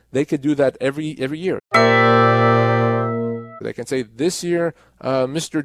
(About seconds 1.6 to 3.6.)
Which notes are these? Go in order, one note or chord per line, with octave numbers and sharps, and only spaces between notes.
A#2 A#3 G4 A#4 C5 D5 E5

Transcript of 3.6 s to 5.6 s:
They can say, this year, uh, Mr.